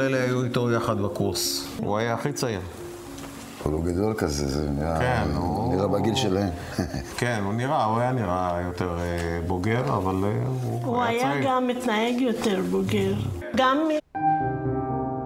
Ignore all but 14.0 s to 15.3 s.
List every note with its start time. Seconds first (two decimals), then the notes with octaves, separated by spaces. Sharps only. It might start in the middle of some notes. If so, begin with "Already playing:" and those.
14.15 D#3 G5
14.40 C3
14.65 C3
14.90 A#3